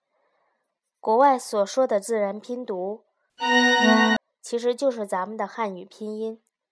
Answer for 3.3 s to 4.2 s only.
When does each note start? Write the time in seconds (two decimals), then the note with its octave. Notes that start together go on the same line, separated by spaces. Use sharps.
3.42 B3 A#5 F#6 A#6
3.81 A3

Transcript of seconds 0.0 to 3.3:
国外所说的自然拼读。